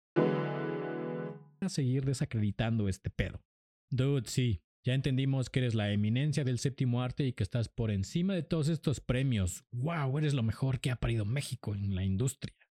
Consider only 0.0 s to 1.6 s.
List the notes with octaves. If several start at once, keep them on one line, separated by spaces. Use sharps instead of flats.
D3 E3 F#3 G#3 B3